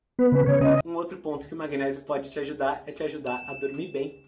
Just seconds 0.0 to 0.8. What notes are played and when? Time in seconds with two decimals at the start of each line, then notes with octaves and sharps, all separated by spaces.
0.19 B3 B4
0.32 C#3
0.46 C#3 C#5
0.61 C#4 D#5